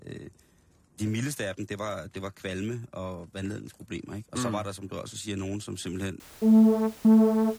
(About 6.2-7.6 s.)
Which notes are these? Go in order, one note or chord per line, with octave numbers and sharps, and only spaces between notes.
A3
A3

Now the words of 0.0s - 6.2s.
Øh, de mildeste af dem, det var, det var kvalme og vandledningsproblemer, ikke? Og så Mm. var der, som du også siger, nogen, som simpelthen...